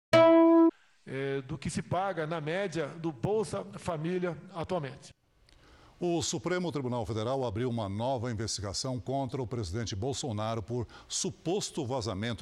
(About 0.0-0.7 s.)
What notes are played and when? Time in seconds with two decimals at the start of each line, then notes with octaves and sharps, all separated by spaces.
0.13 E4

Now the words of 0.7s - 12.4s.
eh, do que se paga na média do Bolsa Família atualmente. O Supremo Tribunal Federal abriu uma nova investigação contra o presidente Bolsonaro por suposto vazamento